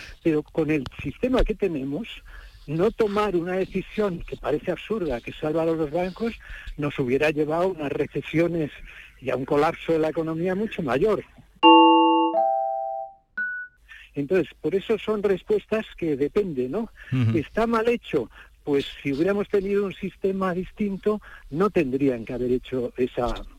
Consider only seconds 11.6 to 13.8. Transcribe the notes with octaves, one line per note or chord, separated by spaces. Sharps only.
E4 B4 A5 C#6 F7
E5 G5
F#6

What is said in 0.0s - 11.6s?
pero con el sistema que tenemos, no tomar una decisión que parece absurda, que salva a los bancos, nos hubiera llevado a unas recesiones y a un colapso de la economía mucho mayor.